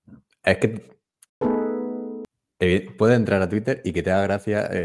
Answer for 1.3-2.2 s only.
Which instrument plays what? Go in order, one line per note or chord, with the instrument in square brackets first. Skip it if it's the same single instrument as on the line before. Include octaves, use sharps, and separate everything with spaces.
[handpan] A3 B3 D#4 G#4 A4 B4